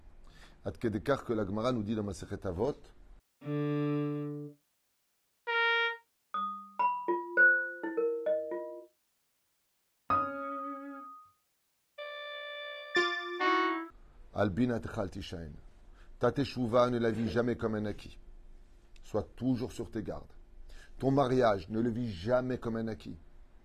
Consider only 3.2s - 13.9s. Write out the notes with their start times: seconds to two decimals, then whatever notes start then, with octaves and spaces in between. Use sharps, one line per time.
3.44 D3
5.48 A#4
6.34 D#6
6.79 B5
7.08 F4
7.37 C5
7.83 E4
7.97 A#4
8.26 D#5
8.51 F4
10.10 C#4 D#6
11.99 D5
12.95 F4 D6 A6
13.40 D#4 E4 F#4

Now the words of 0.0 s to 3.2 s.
Atkedekar que la Gemara nous dit dans ma Avot,